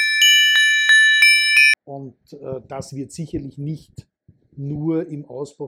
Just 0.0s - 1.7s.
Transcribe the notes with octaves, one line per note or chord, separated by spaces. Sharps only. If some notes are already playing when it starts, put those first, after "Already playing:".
Already playing: A6 D7
F#7
A6
A6
D7
D#7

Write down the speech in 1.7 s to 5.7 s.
Und äh, das wird sicherlich nicht nur im Ausbau